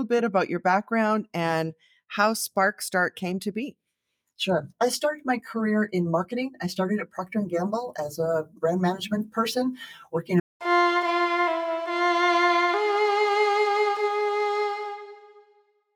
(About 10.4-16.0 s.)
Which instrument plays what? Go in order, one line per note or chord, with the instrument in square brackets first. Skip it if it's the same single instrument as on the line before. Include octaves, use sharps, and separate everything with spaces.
[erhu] F4
F4
E4
F4
G#4
G#4